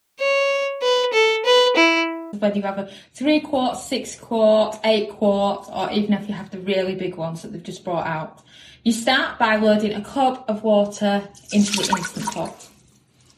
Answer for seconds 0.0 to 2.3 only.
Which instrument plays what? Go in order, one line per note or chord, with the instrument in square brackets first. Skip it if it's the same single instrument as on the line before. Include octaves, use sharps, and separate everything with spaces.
[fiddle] C#5
B4
A4
B4
E4